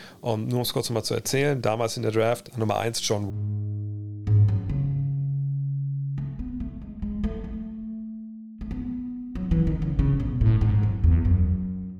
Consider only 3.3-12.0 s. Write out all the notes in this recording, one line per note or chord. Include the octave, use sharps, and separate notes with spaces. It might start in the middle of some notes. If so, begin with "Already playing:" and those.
Already playing: G#2
G#2
F#2
C#3
A3
B3
A3
G#3
G#3
A3
A3
A3
B3
F#3
E3
D#3
C#3
C#3
B2
A2
G#2
F#2
E2
F#2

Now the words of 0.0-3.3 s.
Und nur um es kurz nochmal zu erzählen, damals in der Draft Nummer 1 John